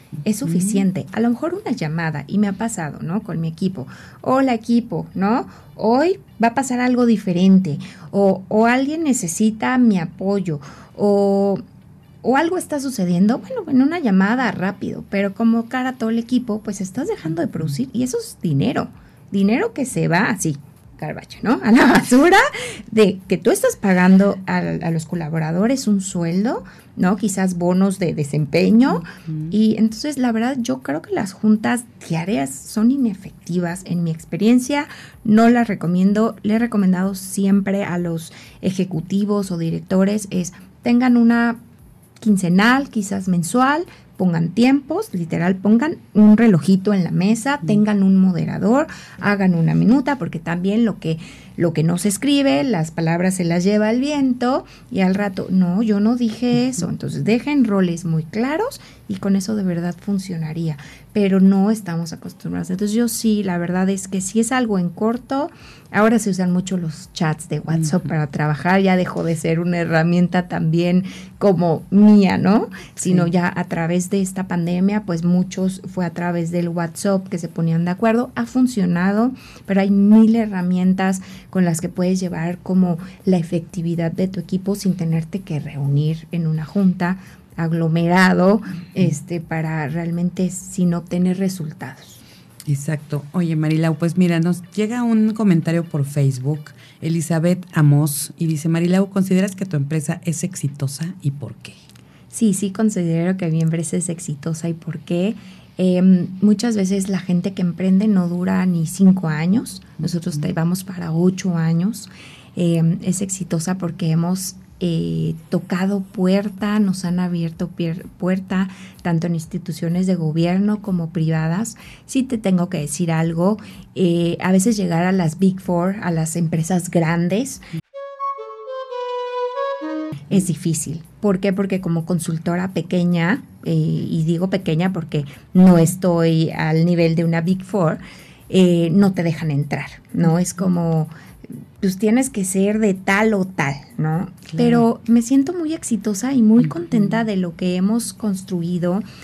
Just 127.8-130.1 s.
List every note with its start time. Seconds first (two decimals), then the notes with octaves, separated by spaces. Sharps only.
127.94 C#5
128.19 C#6
128.38 A4
128.65 C5
128.90 B4
129.55 C#5
129.81 D#4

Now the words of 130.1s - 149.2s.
es difícil. ¿Por qué? Porque como consultora pequeña, eh, y digo pequeña porque no estoy al nivel de una Big Four, no te dejan entrar, ¿no? Es como pues tienes que ser de tal o tal, ¿no? Pero me siento muy exitosa y muy contenta de lo que hemos construido,